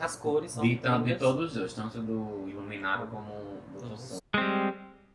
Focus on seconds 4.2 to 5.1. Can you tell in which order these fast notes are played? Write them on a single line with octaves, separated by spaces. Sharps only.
G#3 C4 G3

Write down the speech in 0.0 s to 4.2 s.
As cores são De, de todos os dois, tanto do Iluminado como do Doutor Sono.